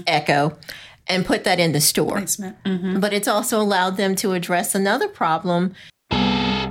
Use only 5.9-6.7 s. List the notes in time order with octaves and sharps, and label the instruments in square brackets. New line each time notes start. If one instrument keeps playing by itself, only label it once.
[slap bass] C2 [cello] G3 [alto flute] B3 [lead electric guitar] G#4 A4